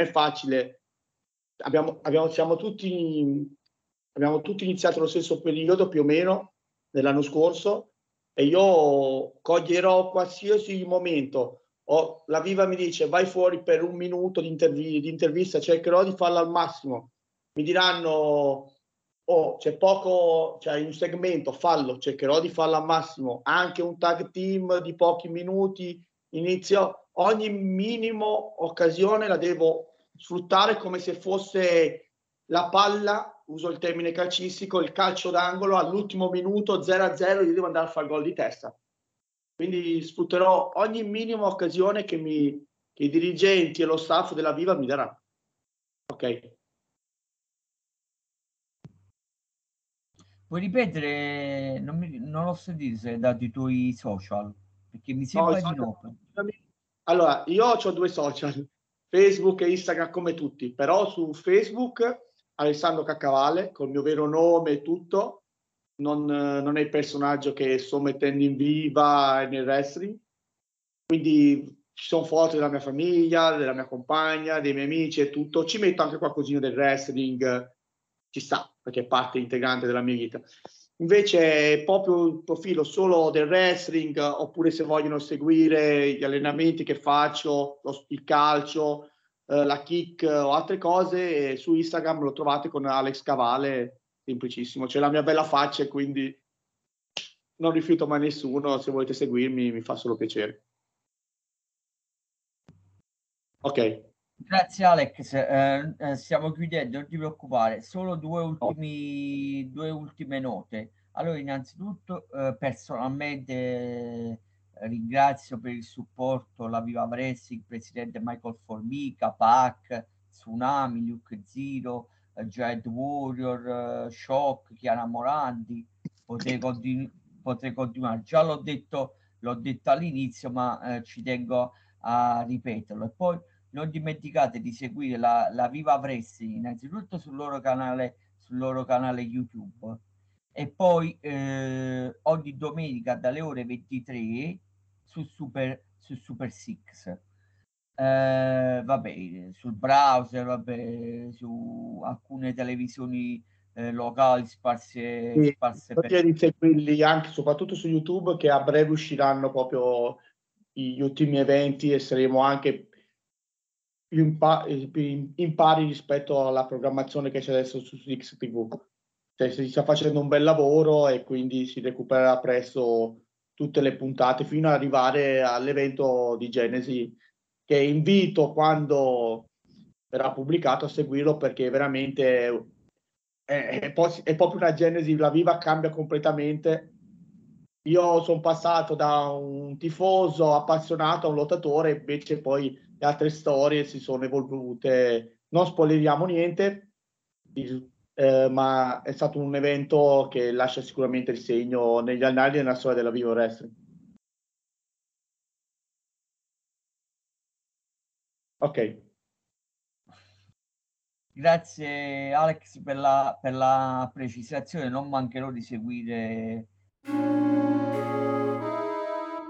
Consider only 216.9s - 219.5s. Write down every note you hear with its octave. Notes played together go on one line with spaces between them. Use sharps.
A#2 C#4 D4
G#4
D#4 E4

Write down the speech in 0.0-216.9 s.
facile. Abbiamo, abbiamo, tutti, abbiamo tutti iniziato lo stesso periodo più o meno dell'anno scorso e io coglierò qualsiasi momento. O la Viva mi dice vai fuori per un minuto di, interv- di intervista, cercherò di farla al massimo. Mi diranno oh, c'è poco, c'è cioè un segmento, fallo, cercherò di farlo al massimo. Anche un tag team di pochi minuti, inizio. Ogni minimo occasione la devo sfruttare come se fosse la palla uso il termine calcistico, il calcio d'angolo all'ultimo minuto 0-0 io devo andare a fare gol di testa. Quindi sfrutterò ogni minima occasione che, mi, che i dirigenti e lo staff della Viva mi daranno. Ok. Puoi ripetere, non, mi, non ho sentito se hai dato i tuoi social, perché mi sembra no, di no. Allora, io ho due social, Facebook e Instagram come tutti, però su Facebook Alessandro Caccavale, col mio vero nome e tutto, non, non, è il personaggio che sto mettendo in viva nel wrestling. Quindi ci sono foto della mia famiglia, della mia compagna, dei miei amici e tutto. Ci metto anche qualcosina del wrestling, ci sta, perché è parte integrante della mia vita. Invece proprio il profilo solo del wrestling, oppure se vogliono seguire gli allenamenti che faccio, lo, il calcio, eh, la kick o altre cose, su Instagram lo trovate con Alex Cavale, semplicissimo, c'è la mia bella faccia quindi non rifiuto mai nessuno, se volete seguirmi mi fa solo piacere. Ok. Grazie Alex, eh, eh, stiamo chiudendo, non ti preoccupare, solo due, ultimi, oh. due ultime note. Allora, innanzitutto, eh, personalmente eh, ringrazio per il supporto la Viva Pressi, il presidente Michael Formica, PAC, Tsunami, Luke Zero, eh, Giant Warrior, eh, Shock, Chiara Morandi, potrei, continu- potrei continuare. Già l'ho detto, detto all'inizio, ma ci tengo a ripeterlo. E poi non dimenticate di seguire la, la Viva Wrestling innanzitutto sul loro canale, sul loro canale YouTube e poi eh, ogni domenica dalle ore 23 su Super, su Super Six. Eh, vabbè, sul browser, vabbè, su alcune televisioni eh, locali sparse, sì, sparse per... di seguirli anche soprattutto su YouTube che a breve usciranno proprio gli ultimi eventi e saremo anche più, impa- più impari rispetto alla programmazione che c'è adesso su XTV. Cioè, si sta facendo un bel lavoro e quindi si recupererà presto tutte le puntate fino ad arrivare all'evento di Genesi che invito quando verrà pubblicato a seguirlo perché veramente è, è, è proprio una Genesi, la viva cambia completamente. Io sono passato da un tifoso appassionato a un lottatore, invece poi le altre storie si sono evolute. Non spoileriamo niente, eh, ma è stato un evento che lascia sicuramente il segno negli annali e nella storia della Vivo Wrestling. Ok. Grazie Alex per la, per la precisazione, non mancherò di seguire